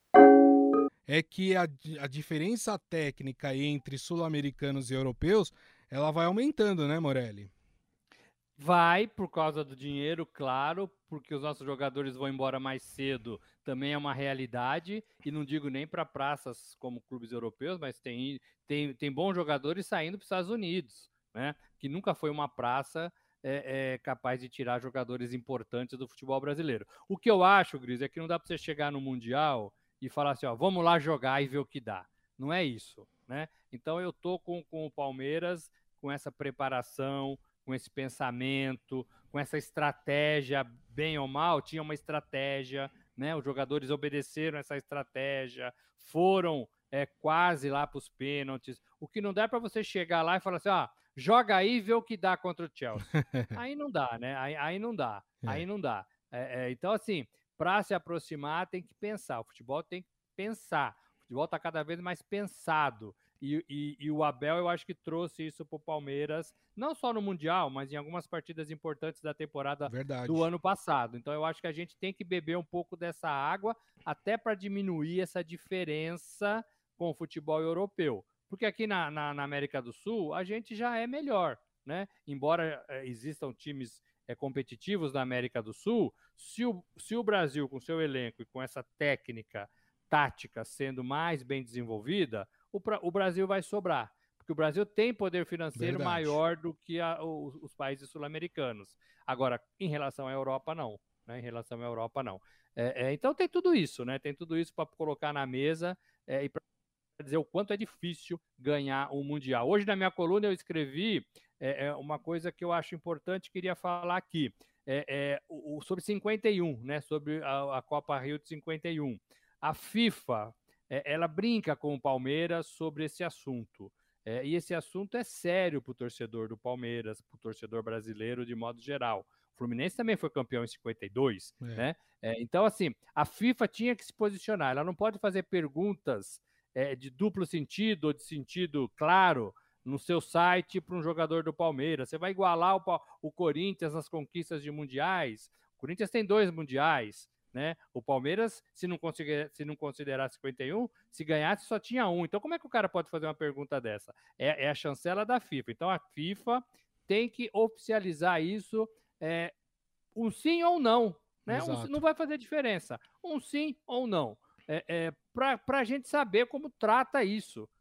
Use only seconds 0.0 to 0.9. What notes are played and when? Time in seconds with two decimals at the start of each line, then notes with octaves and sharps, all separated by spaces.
0.14 C#4 E4 G#4 C#5 F#5
0.73 A4